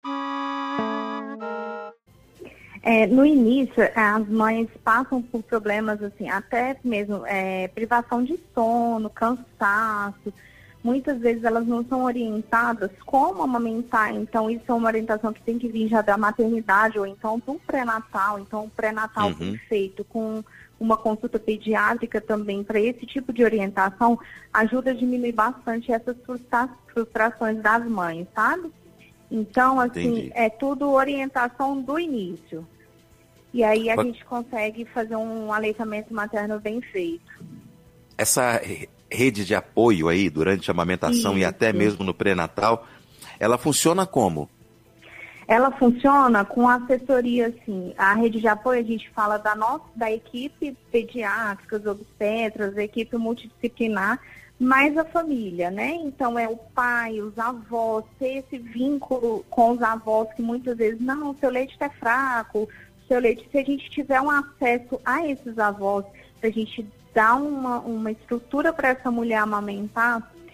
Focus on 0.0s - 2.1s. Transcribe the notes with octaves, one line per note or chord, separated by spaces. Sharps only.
C#4 B5 D6 D#6
A3
G#3 A#4 E6